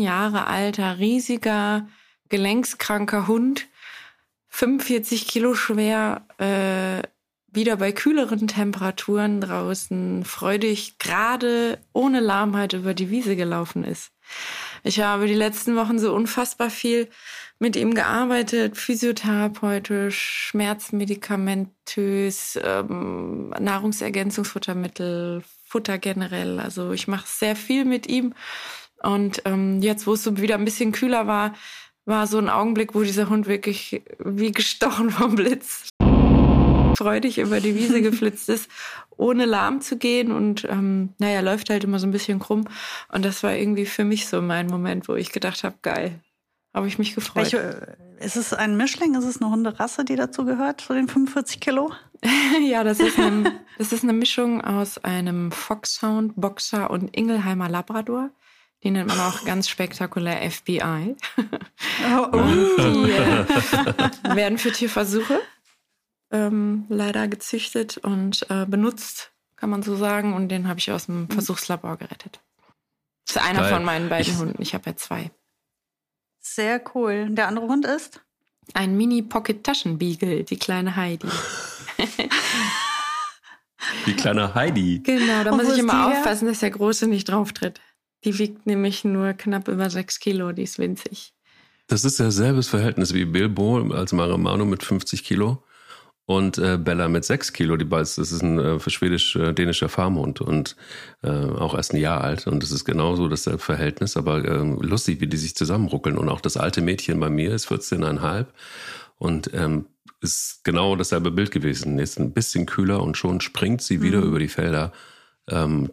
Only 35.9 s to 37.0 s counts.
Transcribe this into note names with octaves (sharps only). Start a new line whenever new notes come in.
F#1 C2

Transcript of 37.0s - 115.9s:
freudig über die Wiese geflitzt ist, ohne lahm zu gehen und ähm, naja, läuft halt immer so ein bisschen krumm. Und das war irgendwie für mich so mein Moment, wo ich gedacht habe, geil, habe ich mich gefreut. Welche, ist es ein Mischling? Ist es eine Hunderasse, die dazu gehört, zu den 45 Kilo? ja, das ist, eine, das ist eine Mischung aus einem Foxhound, Boxer und Ingelheimer Labrador. Die nennt man auch ganz spektakulär FBI. Oh, oh. Die äh, werden für Tierversuche ähm, leider gezüchtet und äh, benutzt, kann man so sagen. Und den habe ich aus dem Versuchslabor gerettet. Das ist einer Geil. von meinen beiden ich, Hunden. Ich habe ja zwei. Sehr cool. Der andere Hund ist? Ein Mini-Pocket-Taschenbeagle, die kleine Heidi. die kleine Heidi. Genau, da Und muss ich immer aufpassen, dass der Große nicht drauf tritt. Die wiegt nämlich nur knapp über sechs Kilo, die ist winzig. Das ist ja selbes Verhältnis wie Bilbo als Marimano mit 50 Kilo und äh, Bella mit sechs Kilo. Die das ist ein äh, schwedisch-dänischer Farmhund und äh, auch erst ein Jahr alt. Und das ist genauso das Verhältnis, aber äh, lustig, wie die sich zusammenruckeln. Und auch das alte Mädchen bei mir ist 14,5 und ähm, ist genau dasselbe Bild gewesen. Jetzt ein bisschen kühler und schon springt sie wieder mhm. über die Felder ähm,